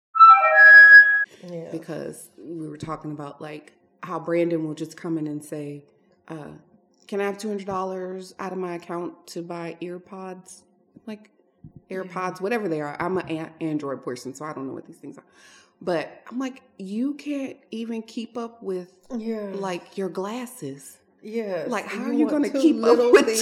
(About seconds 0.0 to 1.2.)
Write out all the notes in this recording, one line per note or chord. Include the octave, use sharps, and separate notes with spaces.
E6
G5
D#5
G#6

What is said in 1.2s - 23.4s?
Yeah. Because we were talking about like how Brandon will just come in and say, uh, "Can I have two hundred dollars out of my account to buy earpods?" Like AirPods, whatever they are. I'm an Android person, so I don't know what these things are. But I'm like, you can't even keep up with yeah. like your glasses. Yeah. Like, how you are you going to keep up with things.